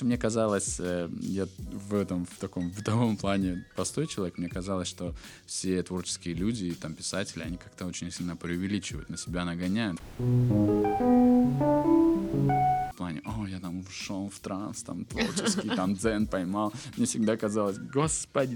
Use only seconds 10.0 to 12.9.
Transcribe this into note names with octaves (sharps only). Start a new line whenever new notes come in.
B2
G#2
G#4
G5
B3
C#3
D4
E4
G3
C#3
F#5